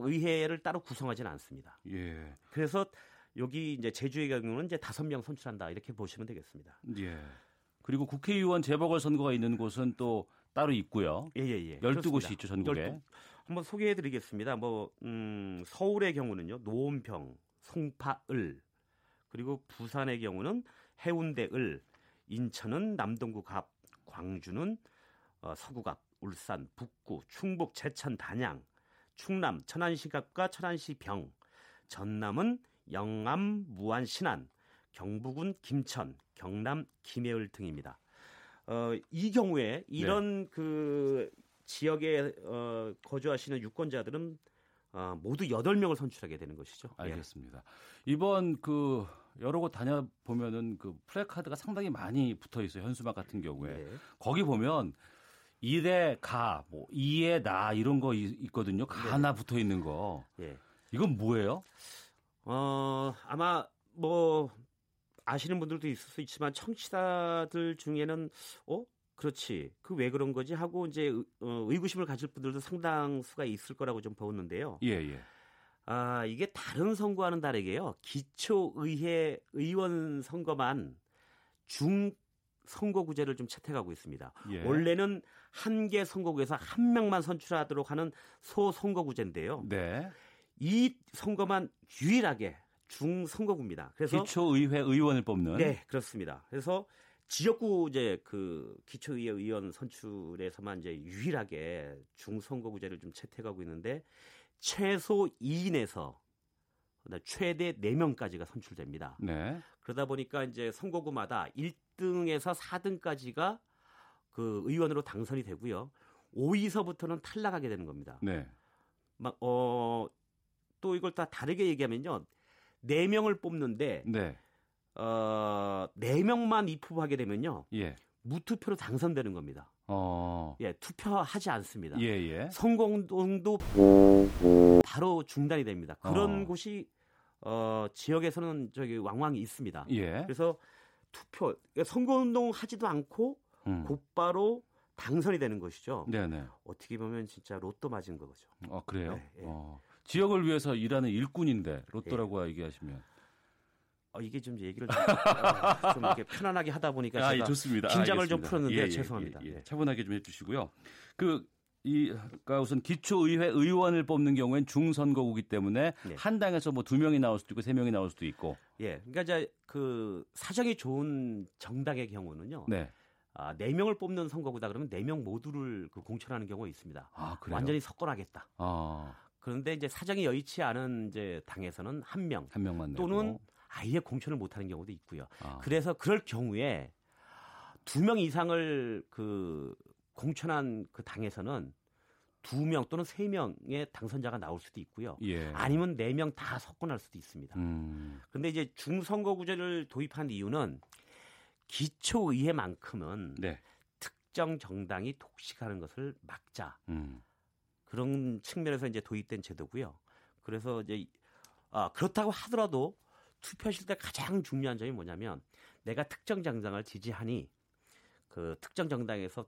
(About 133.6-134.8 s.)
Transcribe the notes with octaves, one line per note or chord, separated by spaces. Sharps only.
G2
F2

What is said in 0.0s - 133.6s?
의회를 따로 구성하지는 않습니다. 예. 그래서 여기 이제 제주의 경우는 이제 다섯 명 선출한다 이렇게 보시면 되겠습니다. 예. 그리고 국회의원 재보궐 선거가 있는 곳은 또 따로 있고요. 예, 예, 예. 12곳이 있죠, 전국에. 12, 한번 소개해 드리겠습니다. 뭐, 음, 서울의 경우는요, 노원평, 송파을, 그리고 부산의 경우는 해운대을, 인천은 남동구 갑, 광주는 어, 서구 갑, 울산, 북구, 충북, 제천, 단양, 충남, 천안시 갑과 천안시 병, 전남은 영암, 무안, 신안, 경북은 김천, 경남 김해을 등입니다. 어, 이 경우에 이런 네. 그 지역에 어, 거주하시는 유권자들은 어, 모두 8명을 선출하게 되는 것이죠. 예. 알겠습니다. 예. 이번 그 여러 곳 다녀보면은 그 플래카드가 상당히 많이 붙어 있어요. 현수막 같은 경우에. 네. 거기 보면 일에 가, 뭐, 이에 나, 이런 거 있거든요. 가나 네. 붙어 있는 거. 예. 이건 뭐예요? 어, 아마 뭐 아시는 분들도 있을 수 있지만 청취자들 중에는 어 그렇지 그왜 그런 거지 하고 이제 어, 의구심을 가질 분들도 상당수가 있을 거라고 좀 보는데요. 예 예. 아 이게 다른 선거와는 다르게요. 기초의회 의원 선거만 중 선거구제를 좀 채택하고 있습니다. 예. 원래는 한개 선거구에서 한 명만 선출하도록 하는 소선거구제인데요. 네. 이 선거만 유일하게 중선거구입니다. 그래서 기초의회 의원을 뽑는 네 그렇습니다. 그래서 지역구 이제 그 기초의회 의원 선출에서만 이제 유일하게 중선거구제를 좀 채택하고 있는데 최소 2인에서 최대 4명까지가 선출됩니다. 네. 그러다 보니까 이제 선거구마다 1등에서 4등까지가 그 의원으로 당선이 되고요. 5위서부터는 탈락하게 되는 겁니다. 네. 막, 어, 또 이걸 다 다르게 얘기하면요. 4명을 뽑는데, 네. 어, 4명만 입후보하게 되면요. 예. 무투표로 당선되는 겁니다. 어. 예, 투표하지 않습니다. 예, 예. 선거운동도